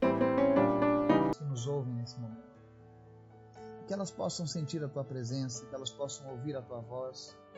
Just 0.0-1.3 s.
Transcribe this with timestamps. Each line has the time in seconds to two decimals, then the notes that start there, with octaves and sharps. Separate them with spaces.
0.02 A2 E3 G3 C4
0.21 C4
0.38 C#4
0.56 A#2 G3 D4
0.82 D4
1.09 C#3 E3 G3 D#4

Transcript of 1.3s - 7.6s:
que nos ouvem nesse momento que elas possam sentir a tua presença, que elas possam ouvir a tua voz,